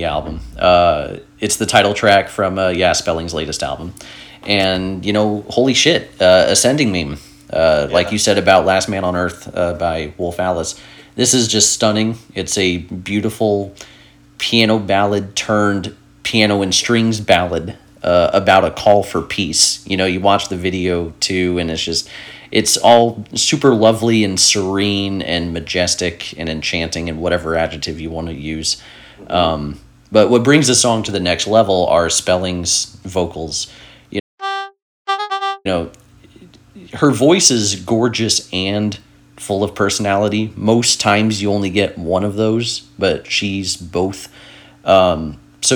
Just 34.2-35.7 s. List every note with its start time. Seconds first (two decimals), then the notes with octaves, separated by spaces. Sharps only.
34.42 G4
35.09 G4
35.19 G#4
35.31 G4
35.41 G4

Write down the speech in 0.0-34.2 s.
album. Uh, it's the title track from uh, yeah Spelling's latest album, and you know holy shit, uh, ascending meme. Uh, Like you said about Last Man on Earth uh, by Wolf Alice, this is just stunning. It's a beautiful piano ballad turned piano and strings ballad uh, about a call for peace. You know, you watch the video too, and it's just, it's all super lovely and serene and majestic and enchanting and whatever adjective you want to use. Um, but what brings the song to the next level are Spelling's vocals. You